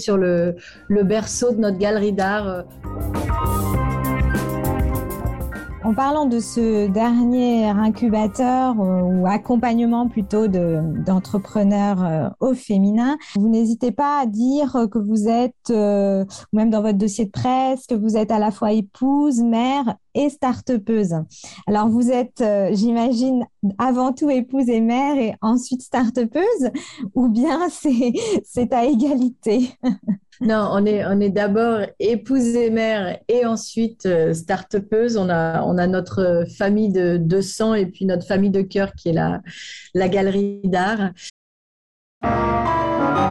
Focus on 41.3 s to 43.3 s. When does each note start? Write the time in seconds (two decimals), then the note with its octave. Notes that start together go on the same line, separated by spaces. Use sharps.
42.23 C#2 A#2 A#3
42.65 E4 B5 C6
42.81 D5
42.98 D3 B3 C#4
43.15 G2 F#3 F#4 G5 D#6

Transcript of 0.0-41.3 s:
sur le, berceau de notre galerie d'art. Euh. En parlant de ce dernier incubateur euh, ou accompagnement plutôt d'entrepreneurs au féminin, vous n'hésitez pas à dire que vous êtes, même dans votre dossier de presse, que vous êtes à la fois épouse, mère et start Alors vous êtes, j'imagine, avant tout épouse et mère et ensuite start ou bien c'est à égalité? Non, on est, on est d'abord épouse et mère et ensuite euh, start-upeuse. On a, on a notre famille de, de sang et puis notre famille de cœur qui est la, la galerie d'art.